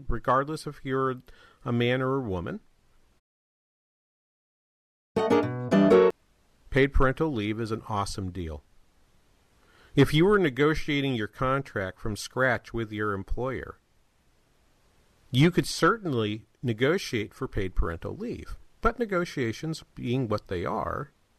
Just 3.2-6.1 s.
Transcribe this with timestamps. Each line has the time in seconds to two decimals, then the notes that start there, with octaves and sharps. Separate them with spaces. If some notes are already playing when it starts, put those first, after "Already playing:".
5.16 A3 D#5 F#5
5.30 C#4 D4 G#4 A#4 D5 D#5
5.43 B2
5.71 E3 G3 D4 D5 D#5
5.90 F#3 F#4 A4 A#4 C#5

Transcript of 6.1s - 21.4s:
Paid parental leave is an awesome deal. If you were negotiating your contract from scratch with your employer, you could certainly negotiate for paid parental leave. But negotiations, being what they are,